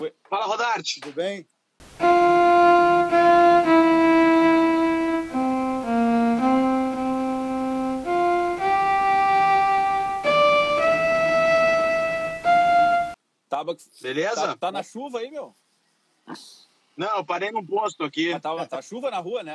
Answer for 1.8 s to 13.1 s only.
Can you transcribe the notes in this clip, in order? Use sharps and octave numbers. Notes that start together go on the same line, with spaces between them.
F4
F4
E4
C4
A#3
C4
C4
F4
G4
D5
E5
F5